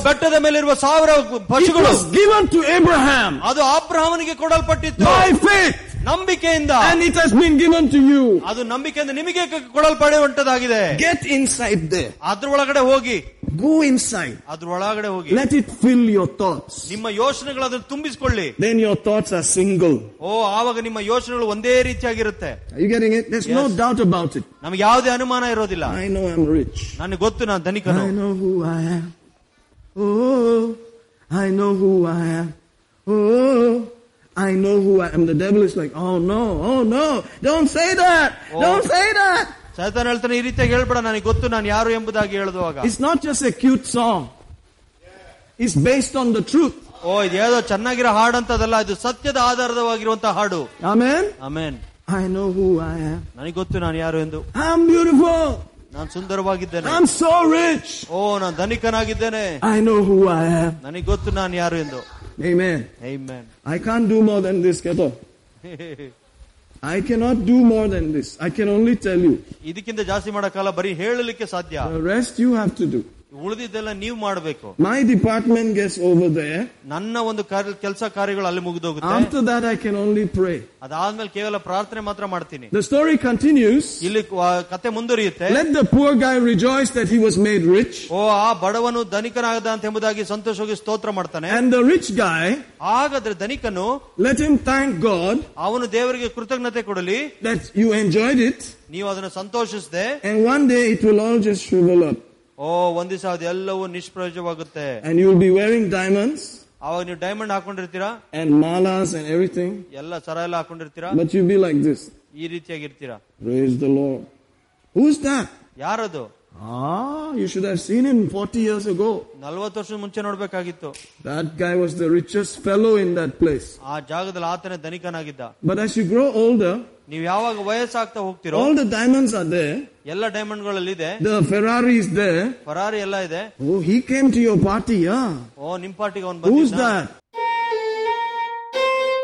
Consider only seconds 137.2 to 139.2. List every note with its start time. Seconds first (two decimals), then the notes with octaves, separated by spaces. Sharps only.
137.37 A#4
137.71 A4
138.05 A#4
138.74 C5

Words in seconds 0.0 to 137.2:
ಬೆಟ್ಟದ ಮೇಲಿರುವ ಸಾವಿರ It ಪಶುಗಳು was given to Abraham ಅದು ಅಬ್ರಹಾಮನಿಗೆ ಕೊಡಲ್ಪಟ್ಟಿತ್ತು by faith. ನಂಬಿಕೆಯಿಂದ And it has been given to you. ಅದು ನಂಬಿಕೆಯಿಂದ ನಿಮಗೆ ಕೊಡಲ್ಪಡುವಂತದಾಗಿದೆ Get inside there. ಅದ್ರೊಳಗಡೆ ಹೋಗಿ Go inside. ಅದ್ರೊಳಗಡೆ ಹೋಗಿ Let it fill your thoughts. ನಿಮ್ಮ ಯೋಚನೆಗಳು ಅದನ್ನು ತುಂಬಿಸ್ಕೊಳ್ಳಿ Then your thoughts are single. ಓ ಆವಾಗ ನಿಮ್ಮ ಯೋಚನೆಗಳು ಒಂದೇ ರೀತಿಯಾಗಿರುತ್ತೆ Are you getting it? There's no Yes. doubt about it. ನಮಗೆ ಯಾವುದೇ ಅನುಮಾನ ಇರೋದಿಲ್ಲ I know I'm rich. ನನಗೆ ಗೊತ್ತು ನಾನು ಧನಿಕನು I know who I am. Oh, I know who I am. Oh, I know who I am. The devil is like, oh no, oh no, don't say that. Oh. Don't say that. ಸೈತಾನ್ ಹೇಳ್ತಾನೆ ಈ ರೀತಿಯಾಗಿ ಹೇಳ್ಬೇಡ ನನಗೆ ಗೊತ್ತು ನಾನು ಯಾರು ಎಂಬುದಾಗಿ ಹೇಳುವಾಗ It's not just a cute song. It's based on the truth. ಓ ಇದು ಯಾವುದೋ ಚೆನ್ನಾಗಿರೋ ಹಾಡು ಅಂತದಲ್ಲ ಇದು ಸತ್ಯದ ಆಧಾರವಾಗಿರುವಂತಹ ಹಾಡು Amen. Amen I know who I am. ನನಗೆ ಗೊತ್ತು ನಾನು ಯಾರು ಎಂದು I'm beautiful. ನಾನು ಸುಂದರವಾಗಿದ್ದೇನೆ I'm so rich. ಓ ನಾನು ಧನಿಕನಾಗಿದ್ದೇನೆ I know who I am. ನನಗೆ ಗೊತ್ತು ನಾನು ಯಾರು ಎಂದು Amen. Amen. I can't do more than this, Keto. I cannot do more than this. I can only tell you. ಇದಕ್ಕಿಂತ ಜಾಸ್ತಿ ಮಾಡಕ್ಕಲ್ಲ ಬರೀ ಹೇಳಲಿಕ್ಕೆ ಸಾಧ್ಯ The rest you have to do. ಉಳಿದಿದ್ದೆಲ್ಲ ನೀವು ಮಾಡಬೇಕು My department gets over there. ನನ್ನ ಒಂದು ಕೆಲಸ ಕಾರ್ಯಗಳು ಅಲ್ಲಿ ಮುಗಿದೋಗುತ್ತೆ After that, I can only pray. ಅದಾದ್ಮೇಲೆ ಕೇವಲ ಪ್ರಾರ್ಥನೆ ಮಾತ್ರ ಮಾಡ್ತೀನಿ The story continues. ಇಲ್ಲಿ ವ- ಕತೆ ಮುಂದುವರಿಯುತ್ತೆ Let the poor guy rejoice that he was made rich. ಓ ಆ ಬಡವನು ಧನಿಕನಾಗದ ಅಂತ ಎಂಬುದಾಗಿ ಸಂತೋಷವಾಗಿ ಸ್ತೋತ್ರ ಮಾಡ್ತಾನೆ And the rich guy, ಹಾಗಾದ್ರೆ ಧನಿಕನು let him thank God ಅವನು ದೇವರಿಗೆ ಕೃತಜ್ಞತೆ ಕೊಡಲಿ that you enjoyed it. ನೀವು ಅದನ್ನು ಸಂತೋಷಿಸದೆ And one day it will all just shrivel up. ಓ ಒಂದ್ ದಿವಸ ಅದೆಲ್ಲವೂ ನಿಷ್ಪ್ರಯೋಜವಾಗುತ್ತೆ And you will be wearing diamonds ಅವಾಗ ನೀವು ಡೈಮಂಡ್ ಹಾಕೊಂಡಿರ್ತೀರಾ and malas and everything. ಎಲ್ಲ ಸರ ಎಲ್ಲ ಹಾಕೊಂಡಿರ್ತೀರಾ But you'll be like this. ಈ ರೀತಿಯಾಗಿರ್ತೀರಾ Praise the Lord. Who's that? ಯಾರದು Ah, you should have seen him 40 years ago. ನಲ್ವತ್ತು ವರ್ಷದ ಮುಂಚೆ ನೋಡ್ಬೇಕಾಗಿತ್ತು That guy was the richest fellow in that place. ಆ ಜಾಗದಲ್ಲಿ ಆತನೇ ಧನಿಕನಾಗಿದ್ದ But as you grow older, ನೀವು ಯಾವಾಗ ವಯಸ್ಸಾಗ್ತಾ ಹೋಗ್ತಿರೋ all the diamonds are there. ಎಲ್ಲ ಡೈಮಂಡ್ ಗಳಲ್ಲಿ ಇದೆ The Ferrari is there. Ferrari ಎಲ್ಲ ಇದೆ Oh, he came to your party, yeah. ಓ ನಿಮ್ ಪಾರ್ಟಿಗೆ ಅವ್ನು Who's ಬಂದಿದ್ದ that?